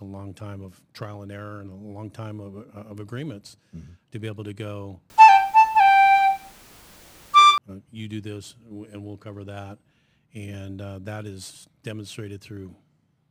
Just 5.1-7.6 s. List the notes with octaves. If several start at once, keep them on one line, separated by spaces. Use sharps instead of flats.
A5
G5
A5
A5
G5
D6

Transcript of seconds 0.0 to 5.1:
a long time of trial and error, and a long time of, uh, of agreements to be able to go,